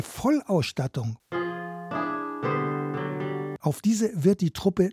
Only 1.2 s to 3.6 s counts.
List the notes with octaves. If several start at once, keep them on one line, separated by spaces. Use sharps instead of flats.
F3 F4 G#4
D4 E4 G#4
D3 G3 B3 C5
D3 F#3
G3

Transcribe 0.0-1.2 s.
Vollausstattung.